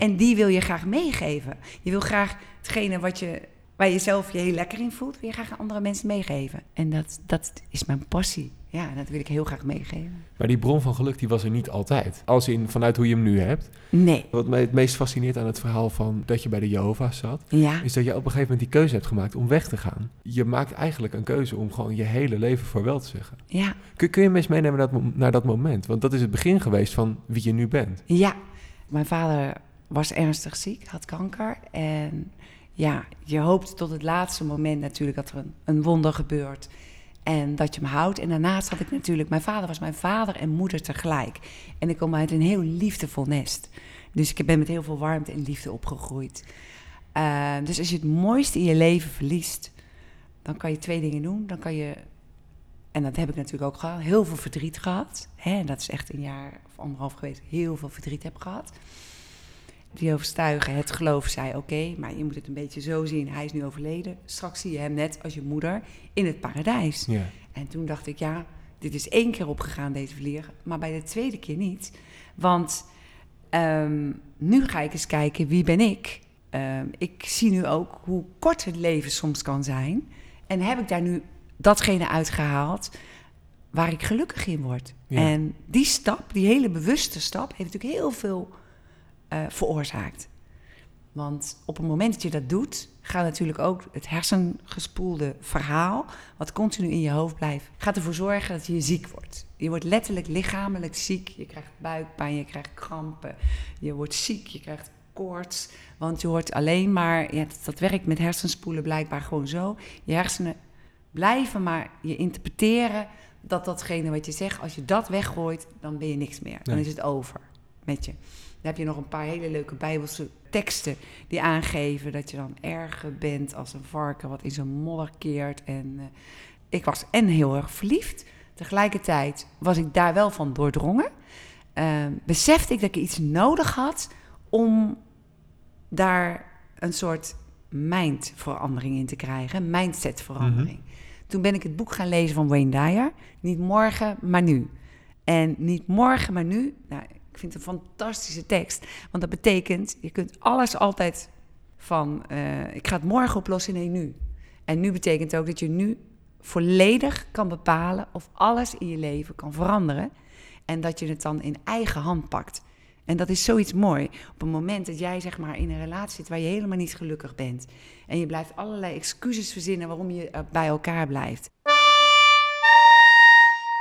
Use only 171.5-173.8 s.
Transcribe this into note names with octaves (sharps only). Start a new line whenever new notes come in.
D5
A#5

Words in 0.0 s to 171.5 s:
En die wil je graag meegeven. Je wil graag hetgene wat je, waar je zelf je heel lekker in voelt, wil je graag aan andere mensen meegeven. En dat, dat is mijn passie. Ja, dat wil ik heel graag meegeven. Maar die bron van geluk die was er niet altijd. Als in vanuit hoe je hem nu hebt. Nee. Wat mij het meest fascineert aan het verhaal van dat je bij de Jehovah's zat, Ja. is dat je op een gegeven moment die keuze hebt gemaakt om weg te gaan. Je maakt eigenlijk een keuze om gewoon je hele leven voor wel te zeggen. Ja. Kun, kun je me eens meenemen naar dat, naar dat moment? Want dat is het begin geweest van wie je nu bent. Ja, mijn vader was ernstig ziek, had kanker. En ja, je hoopt tot het laatste moment natuurlijk dat er een, een wonder gebeurt. En dat je hem houdt. En daarnaast had ik natuurlijk... Mijn vader was mijn vader en moeder tegelijk. En ik kom uit een heel liefdevol nest. Dus ik ben met heel veel warmte en liefde opgegroeid. Eh, dus als je het mooiste in je leven verliest... dan kan je twee dingen doen. Dan kan je... En dat heb ik natuurlijk ook gehad. Heel veel verdriet gehad. Hè, en dat is echt een jaar of anderhalf geweest. Heel veel verdriet heb gehad. Die overstuigen, het geloof zei: oké, maar je moet het een beetje zo zien. Hij is nu overleden. Straks zie je hem net als je moeder in het paradijs. Ja. En toen dacht ik: ja, dit is één keer opgegaan, deze vlieg, maar bij de tweede keer niet. Want ehm, nu ga ik eens kijken, wie ben ik? Ehm, ik zie nu ook hoe kort het leven soms kan zijn. En heb ik daar nu datgene uitgehaald waar ik gelukkig in word. Ja. En die stap, die hele bewuste stap, heeft natuurlijk heel veel eh, veroorzaakt. Want op het moment dat je dat doet, gaat natuurlijk ook het hersengespoelde verhaal, wat continu in je hoofd blijft, gaat ervoor zorgen dat je ziek wordt. Je wordt letterlijk lichamelijk ziek. Je krijgt buikpijn, je krijgt krampen, je wordt ziek, je krijgt koorts. Want je wordt alleen maar, ja, dat, dat werkt met hersenspoelen blijkbaar gewoon zo. Je hersenen blijven maar je interpreteren dat datgene wat je zegt, als je dat weggooit, dan ben je niks meer. Dan is het over met je. Dan heb je nog een paar hele leuke bijbelse teksten die aangeven dat je dan erger bent als een varken wat in zijn modder keert. En eh, ik was en heel erg verliefd. Tegelijkertijd was ik daar wel van doordrongen. Eh, besefte ik dat ik iets nodig had om daar een soort mindverandering in te krijgen, mindsetverandering. Toen ben ik het boek gaan lezen van Wayne Dyer. Niet morgen, maar nu. En niet morgen, maar nu. Nou, vind het een fantastische tekst. Want dat betekent, je kunt alles altijd van... eh, ik ga het morgen oplossen, nee, nu. En nu betekent ook dat je nu volledig kan bepalen... of alles in je leven kan veranderen. En dat je het dan in eigen hand pakt. En dat is zoiets mooi. Op het moment dat jij zeg maar in een relatie zit waar je helemaal niet gelukkig bent. En je blijft allerlei excuses verzinnen waarom je eh, bij elkaar blijft.